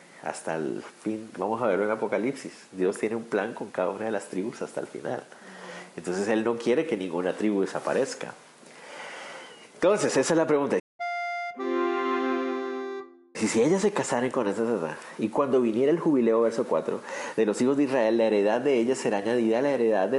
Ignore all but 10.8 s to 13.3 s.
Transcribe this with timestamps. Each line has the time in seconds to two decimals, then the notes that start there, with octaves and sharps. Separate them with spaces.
11.00 F5
11.59 C4 F4 G4